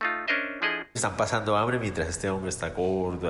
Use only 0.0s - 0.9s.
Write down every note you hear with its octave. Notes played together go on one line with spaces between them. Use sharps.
A3 D#4 F4
C#4 D4 A#4 C5 D#5 E5
F3 D4 E4 G#4 A4 D#5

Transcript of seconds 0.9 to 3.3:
están pasando hambre mientras este hombre está gordo